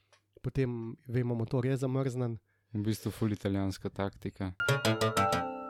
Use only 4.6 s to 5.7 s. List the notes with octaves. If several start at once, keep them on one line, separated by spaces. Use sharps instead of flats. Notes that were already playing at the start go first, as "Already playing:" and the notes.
Already playing: F6
C#3
A2
A2
G2 E6
F2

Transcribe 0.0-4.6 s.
potem vemo, motor je zamrznen. V bistvu ful italijanska taktika.